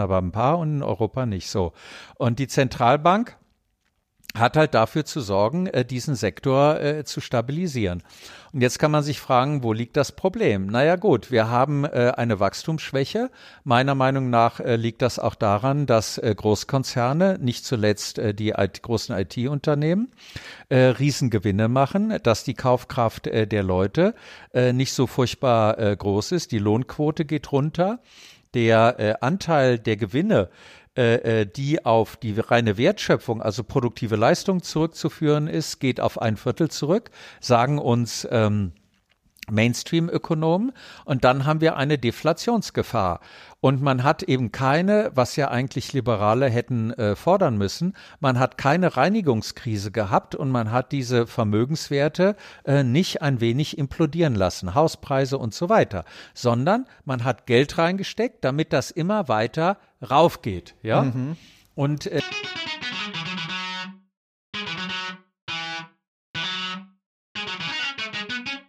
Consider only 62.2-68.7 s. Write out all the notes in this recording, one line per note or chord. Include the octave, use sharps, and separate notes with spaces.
F#4
G#4
F#4
E4
D#4
B3
F#3
G#3
E3
F#3
E3
F#3
G#3
E3
F#3
F#3
E3
E3
F#3
G#3
F#3
E3
C#4
D#4
B3
C#4
A3
G#3
B3
C#4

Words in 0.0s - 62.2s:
aber ein paar und in Europa nicht so. Und die Zentralbank hat halt dafür zu sorgen, äh, diesen Sektor äh, zu stabilisieren. Und jetzt kann man sich fragen, wo liegt das Problem? Naja gut, wir haben äh, eine Wachstumsschwäche. Meiner Meinung nach liegt das auch daran, dass Großkonzerne, nicht zuletzt die großen IT-Unternehmen, Riesengewinne machen, dass die Kaufkraft der Leute nicht so furchtbar groß ist. Die Lohnquote geht runter. Der äh, Anteil der Gewinne äh, äh, die auf die reine Wertschöpfung, also produktive Leistung zurückzuführen ist, geht auf ein Viertel zurück, sagen uns ähm, Mainstream-Ökonomen. Und dann haben wir eine Deflationsgefahr. Und man hat eben keine, was ja eigentlich Liberale hätten äh, fordern müssen, man hat keine Reinigungskrise gehabt und man hat diese Vermögenswerte äh, nicht ein wenig implodieren lassen, Hauspreise und so weiter, sondern man hat Geld reingesteckt, damit das immer weiter raufgeht. Ja. Mhm. Und äh,